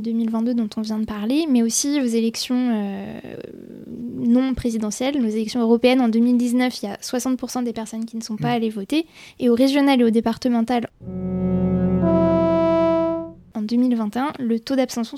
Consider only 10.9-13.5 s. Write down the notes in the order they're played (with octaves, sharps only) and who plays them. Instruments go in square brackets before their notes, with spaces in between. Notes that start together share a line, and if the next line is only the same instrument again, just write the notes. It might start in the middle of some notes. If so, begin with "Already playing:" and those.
[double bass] F1 F#3
[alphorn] E4